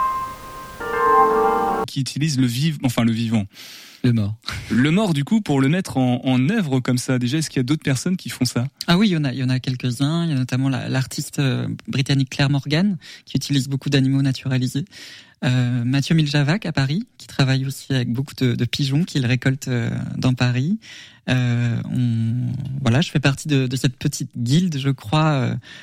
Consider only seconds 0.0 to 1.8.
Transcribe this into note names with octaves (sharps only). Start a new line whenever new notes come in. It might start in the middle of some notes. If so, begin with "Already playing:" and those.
Already playing: C5 D#5
A#4 D5
A4 C5
C4 D#4
A3 C4
G3 A#3
G3
G3
F#3 A3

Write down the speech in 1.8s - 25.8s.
qui utilisent le vivant, enfin le vivant. Le mort. Le mort, du coup, pour le mettre en, en œuvre comme ça. Déjà, est-ce qu'il y a d'autres personnes qui font ça? Ah oui, il y en a, il y en a quelques-uns. Il y a notamment l'artiste euh, britannique Claire Morgan qui utilise beaucoup d'animaux naturalisés. Euh, Mathieu Miljavac à Paris, qui travaille aussi avec beaucoup de, de pigeons qu'il récolte euh, dans Paris. Euh, on, voilà, je fais partie de, de, cette petite guilde, je crois, euh,